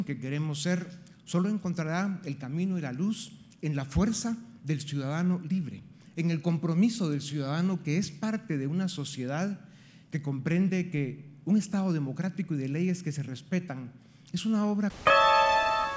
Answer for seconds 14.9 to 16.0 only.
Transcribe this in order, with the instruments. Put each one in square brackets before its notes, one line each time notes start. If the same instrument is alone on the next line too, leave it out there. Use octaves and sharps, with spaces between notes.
[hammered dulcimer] C#5 [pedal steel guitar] D#5 E5 [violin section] A5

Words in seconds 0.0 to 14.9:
que queremos ser, solo encontrará el camino y la luz en la fuerza del ciudadano libre, en el compromiso del ciudadano que es parte de una sociedad que comprende que un Estado democrático y de leyes que se respetan es una obra